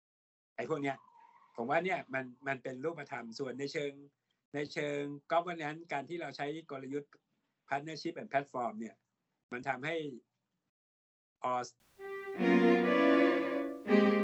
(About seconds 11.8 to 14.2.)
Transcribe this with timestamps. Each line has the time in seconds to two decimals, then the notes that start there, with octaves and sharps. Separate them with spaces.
12.00 G4
12.39 F#3 A#3 B3 C#4 F4 A#4
12.84 C#4 E4 F4 B4 C#5 D5
13.86 G#3 A#3 C4 G4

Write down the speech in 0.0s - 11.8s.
ไอ้พวกเนี้ยผมว่าเนี่ยมันมันเป็นรูปธรรมส่วนในเชิงในเชิงก็วันนั้นการที่เราใช้กลยุทธ์ partnership and platform เนี่ย มันทำให้ออ